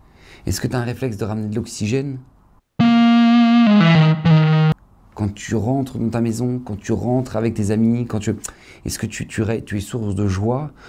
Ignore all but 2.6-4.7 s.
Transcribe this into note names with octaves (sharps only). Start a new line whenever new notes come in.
A#3
G#3
E3
D#3
E3
D#3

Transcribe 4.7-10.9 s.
Quand tu rentres dans ta maison, quand tu rentres avec tes amis, quand tu... Est-ce que tu es source de joie